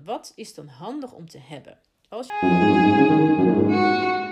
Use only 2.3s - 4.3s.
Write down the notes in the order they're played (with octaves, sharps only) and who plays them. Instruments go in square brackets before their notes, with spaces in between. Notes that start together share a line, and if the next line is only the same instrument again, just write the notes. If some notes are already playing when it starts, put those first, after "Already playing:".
Already playing: [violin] G#4
[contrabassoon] F#2
F2
G#2
F#2
G#2
C#3
D#3
F#2
A#2
G#2
[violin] F#4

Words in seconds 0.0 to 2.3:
wat is dan handig om te hebben? Als